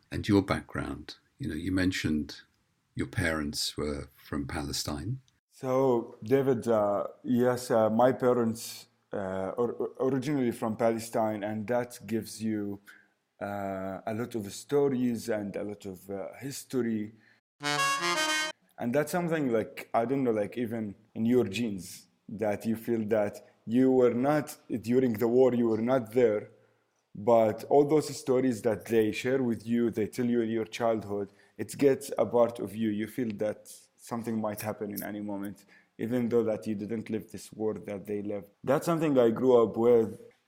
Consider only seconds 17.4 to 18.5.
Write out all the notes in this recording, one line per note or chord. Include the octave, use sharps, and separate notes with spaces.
D3
C#5
F3
D#4
D#4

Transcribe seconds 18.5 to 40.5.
and that's something like i don't know like even in your genes that you feel that you were not during the war you were not there but all those stories that they share with you, they tell you in your childhood, it gets a part of you. You feel that something might happen in any moment, even though that you didn't live this world that they lived. That's something I grew up with.